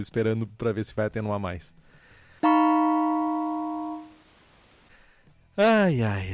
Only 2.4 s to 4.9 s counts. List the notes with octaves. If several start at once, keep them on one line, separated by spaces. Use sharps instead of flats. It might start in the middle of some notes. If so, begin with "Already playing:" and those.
D#4 F5 A#5 B5 C#6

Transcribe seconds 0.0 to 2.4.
esperando pra ver se vai atenuar mais.